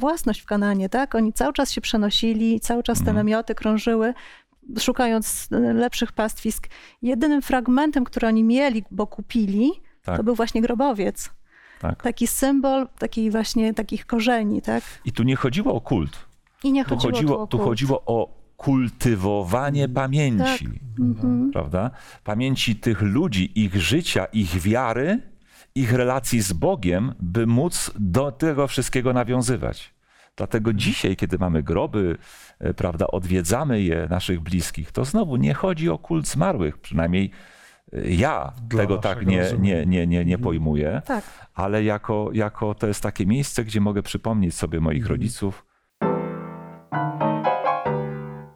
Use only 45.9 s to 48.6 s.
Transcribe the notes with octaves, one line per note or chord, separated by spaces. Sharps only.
E2 G3 B3 C4 A4 A5
D3 D#3 F5 B5 F#6
D#3 A3 C#5 D#5 A#5
C5 D#5 F5 F#5 G#5 B5
C5 F5 G5 G#5 C6 C#6
D2 G4 B4 A#5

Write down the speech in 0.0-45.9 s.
własność w Kananie, tak? Oni cały czas się przenosili, cały czas te Mhm. namioty krążyły, szukając lepszych pastwisk. Jedynym fragmentem, który oni mieli, bo kupili, Tak. to był właśnie grobowiec. Tak. Taki symbol takiej właśnie takich korzeni, tak? I tu nie chodziło o kult. I nie Tu chodziło, chodziło, tu o tu kult. chodziło o kultywowanie pamięci, Mhm. prawda? Pamięci tych ludzi, ich życia, ich wiary, ich relacji z Bogiem, by móc do tego wszystkiego nawiązywać. Dlatego dzisiaj, kiedy mamy groby, e, prawda, odwiedzamy je, naszych bliskich, to znowu nie chodzi o kult zmarłych, przynajmniej e, ja Dla tego tak nie, nie, nie, nie, nie pojmuję Tak. ale jako, jako to jest takie miejsce, gdzie mogę przypomnieć sobie moich rodziców,